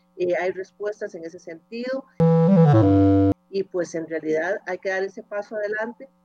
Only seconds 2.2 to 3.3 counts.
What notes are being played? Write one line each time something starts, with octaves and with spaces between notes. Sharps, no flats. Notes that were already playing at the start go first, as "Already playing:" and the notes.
Already playing: E3
G3
E3
D3
A2
G2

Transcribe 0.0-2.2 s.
eh, hay respuestas en ese sentido